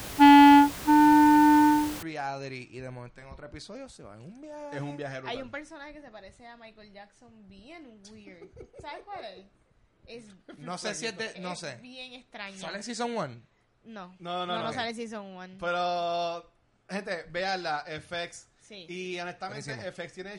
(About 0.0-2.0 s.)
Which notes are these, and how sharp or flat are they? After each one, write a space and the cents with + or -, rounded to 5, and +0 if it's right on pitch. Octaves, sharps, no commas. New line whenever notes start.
D4 -45
D4 +35